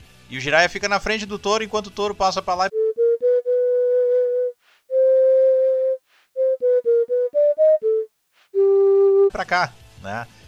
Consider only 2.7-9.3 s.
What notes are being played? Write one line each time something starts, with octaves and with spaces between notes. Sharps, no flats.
A4
A#4
B4
B4
C5
C5
B4
A#4
B4
D5
D#5
A4
G4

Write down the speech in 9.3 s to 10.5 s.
pra cá, né?